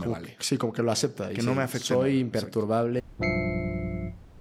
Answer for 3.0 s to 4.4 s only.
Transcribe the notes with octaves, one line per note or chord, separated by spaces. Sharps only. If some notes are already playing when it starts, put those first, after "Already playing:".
B1 G2 F3 E5 C7 C#7